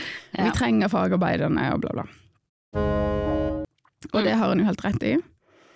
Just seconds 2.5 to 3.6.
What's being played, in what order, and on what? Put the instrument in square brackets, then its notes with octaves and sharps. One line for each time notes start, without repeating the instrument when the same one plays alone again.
[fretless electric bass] F1 C#2 [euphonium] G#2 [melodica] G#3
[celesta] D#4 C#5 F5